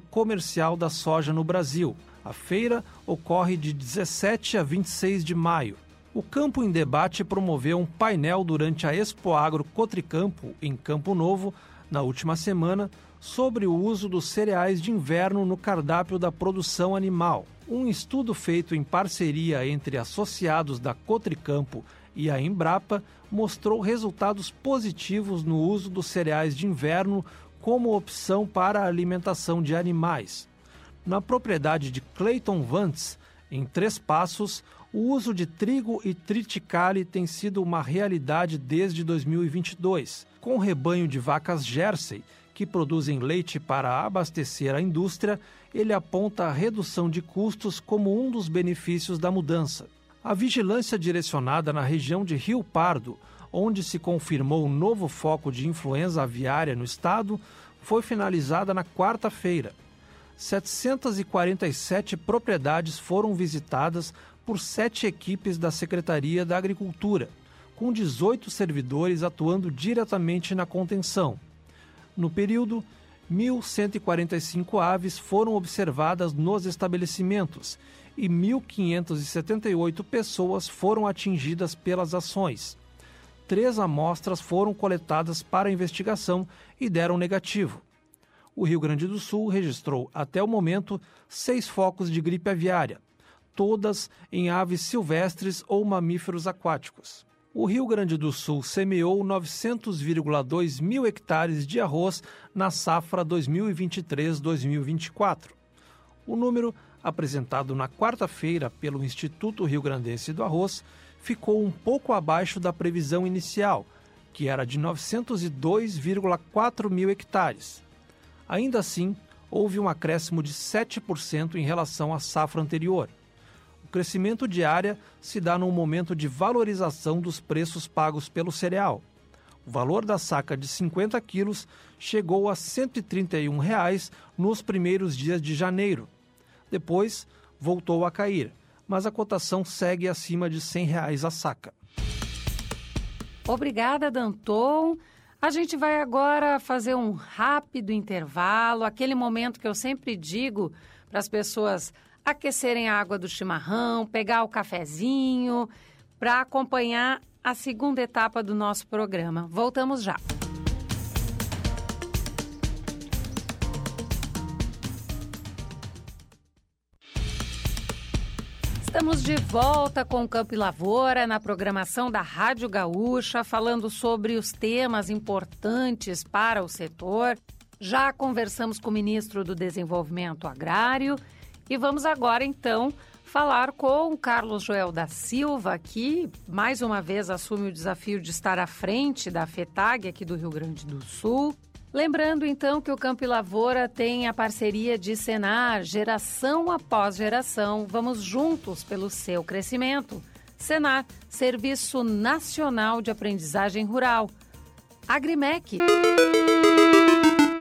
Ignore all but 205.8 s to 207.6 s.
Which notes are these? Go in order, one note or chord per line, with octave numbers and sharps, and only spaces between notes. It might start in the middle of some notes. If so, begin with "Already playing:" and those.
Already playing: F4
G#4
A4
E4 B4
A4
A4
G#4
G#4
G4
F4
D#4
D4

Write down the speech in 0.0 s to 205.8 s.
comercial da soja no Brasil. A feira ocorre de 17 a 26 de maio. O Campo em Debate promoveu um painel durante a Expo Agro Cotricampo, em Campo Novo, na última semana sobre o uso dos cereais de inverno no cardápio da produção animal. Um estudo feito em parceria entre associados da Cotricampo e a Embrapa mostrou resultados positivos no uso dos cereais de inverno como opção para a alimentação de animais. Na propriedade de Clayton Vance, em Três Passos, o uso de trigo e triticale tem sido uma realidade desde 2022 com rebanho de vacas Jersey, que produzem leite para abastecer a indústria, ele aponta a redução de custos como um dos benefícios da mudança. A vigilância direcionada na região de Rio Pardo, onde se confirmou um novo foco de influenza aviária no estado, foi finalizada na quarta-feira. 747 propriedades foram visitadas por sete equipes da Secretaria da Agricultura com 18 servidores atuando diretamente na contenção. No período, 1.145 aves foram observadas nos estabelecimentos e 1.578 pessoas foram atingidas pelas ações. Três amostras foram coletadas para investigação e deram negativo. O Rio Grande do Sul registrou, até o momento, seis focos de gripe aviária, todas em aves silvestres ou mamíferos aquáticos o Rio Grande do Sul semeou 900,2 mil hectares de arroz na safra 2023-2024. O número, apresentado na quarta-feira pelo Instituto Rio Grandense do Arroz, ficou um pouco abaixo da previsão inicial, que era de 902,4 mil hectares. Ainda assim, houve um acréscimo de 7% em relação à safra anterior crescimento de área se dá num momento de valorização dos preços pagos pelo cereal. O valor da saca de 50 quilos chegou a 131 reais nos primeiros dias de janeiro. Depois, voltou a cair, mas a cotação segue acima de 100 reais a saca. Obrigada, Danton. A gente vai agora fazer um rápido intervalo, aquele momento que eu sempre digo para as pessoas aquecerem a água do chimarrão, pegar o cafezinho, para acompanhar a segunda etapa do nosso programa. Voltamos já. Estamos de volta com o Campo e Lavoura na programação da Rádio Gaúcha, falando sobre os temas importantes para o setor. Já conversamos com o ministro do Desenvolvimento Agrário e vamos agora, então, falar com Carlos Joel da Silva, que mais uma vez assume o desafio de estar à frente da FETAG aqui do Rio Grande do Sul. Lembrando então que o Campo e Lavoura tem a parceria de Senar, geração após geração. Vamos juntos pelo seu crescimento. Senar, Serviço Nacional de Aprendizagem Rural. Agrimec,